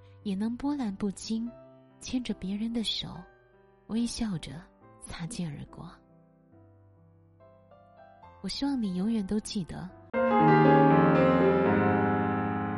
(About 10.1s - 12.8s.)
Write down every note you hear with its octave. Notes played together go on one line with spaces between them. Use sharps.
A#3 C5
G#4
D#3
G4
C#4 G#4
F2
C4
G3
G#2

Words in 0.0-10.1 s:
也能波澜不惊，牵着别人的手，微笑着擦肩而过。我希望你永远都记得